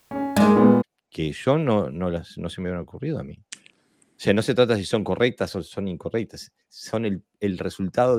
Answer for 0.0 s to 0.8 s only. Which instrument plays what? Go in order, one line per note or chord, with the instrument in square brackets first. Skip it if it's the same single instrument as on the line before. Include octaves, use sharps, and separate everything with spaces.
[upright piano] C#4
[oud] G#3 [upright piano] A#3 D5
[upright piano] A#2 B3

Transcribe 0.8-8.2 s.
que yo no, no, las, no se me hubieran ocurrido a mí. O sea, no se trata si son correctas o son incorrectas, son el, resultado